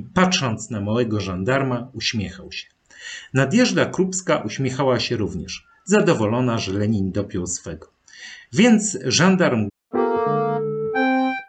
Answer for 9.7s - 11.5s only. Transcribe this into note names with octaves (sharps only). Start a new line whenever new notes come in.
A#3 B3 F4 G4 A4
D3 G#3
C4 G5 G#5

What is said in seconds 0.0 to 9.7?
patrząc na małego żandarma, uśmiechał się. Nadjeżda Krupska uśmiechała się również, zadowolona, że Lenin dopiął swego. Więc żandarm